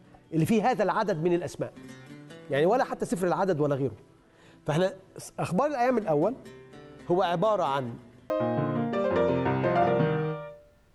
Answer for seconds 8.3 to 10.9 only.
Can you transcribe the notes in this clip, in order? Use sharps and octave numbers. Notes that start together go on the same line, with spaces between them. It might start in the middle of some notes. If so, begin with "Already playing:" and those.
Already playing: D#4 C5 D#5
A#2
D3
A#3
G3 D5
C5
F2
A#4 D5
C3
C2
F3 C5 D#5
D5 F5
C2
A#4 D5
D#3